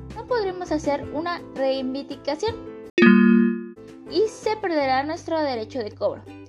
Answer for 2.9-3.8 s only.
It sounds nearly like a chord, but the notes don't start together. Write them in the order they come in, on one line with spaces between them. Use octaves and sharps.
F4 A#3 G3